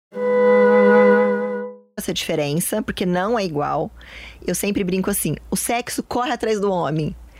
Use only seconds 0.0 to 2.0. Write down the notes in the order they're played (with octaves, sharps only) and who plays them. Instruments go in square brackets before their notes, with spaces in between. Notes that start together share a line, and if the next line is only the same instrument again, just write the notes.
[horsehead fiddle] G#3 B4